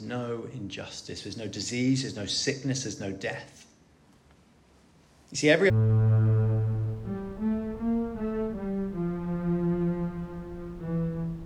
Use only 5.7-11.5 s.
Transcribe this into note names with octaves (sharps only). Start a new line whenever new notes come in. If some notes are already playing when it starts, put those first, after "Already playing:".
Already playing: A2
G3
A3
A#3
A3
G3
F3
E3